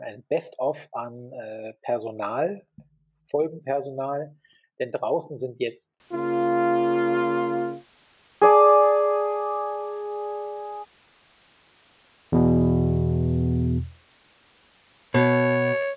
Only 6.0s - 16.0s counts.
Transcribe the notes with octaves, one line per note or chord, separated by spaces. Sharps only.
C#3 A#3 F4
G#4 D5 A5
E2 B2
B2 C#5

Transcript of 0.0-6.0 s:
ein Best-of an äh, Personal, Folgenpersonal, denn draußen sind jetzt